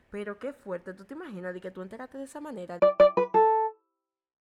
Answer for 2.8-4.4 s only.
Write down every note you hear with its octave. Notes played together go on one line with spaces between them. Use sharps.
D5
D5
B4
A4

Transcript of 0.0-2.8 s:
Pero qué fuerte. ¿Tú te imaginas de que tú enteraste de esa manera?